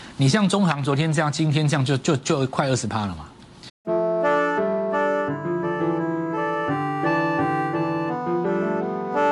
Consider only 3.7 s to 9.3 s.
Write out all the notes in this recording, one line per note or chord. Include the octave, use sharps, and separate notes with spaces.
F3 A3
D4 A4 D5
G3 A3
D4 A4 D5
D3 E4
F3
F3 A4 D5
E3
E4
A4 D5
D3 G4
E3 D5 A5
D3 G4
E3 D5 A5
B3
F3
G3 D4 A4
A3
B3
D4 A4